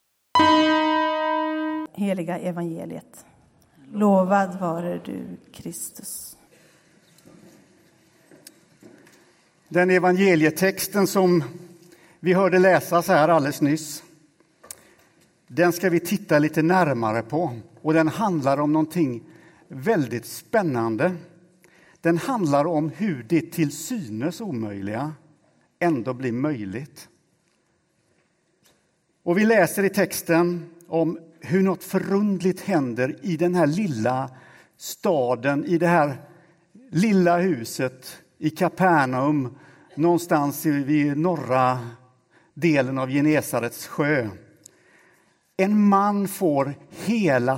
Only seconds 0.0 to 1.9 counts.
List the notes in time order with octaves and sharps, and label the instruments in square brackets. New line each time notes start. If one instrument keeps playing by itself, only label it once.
[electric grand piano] D#4 B5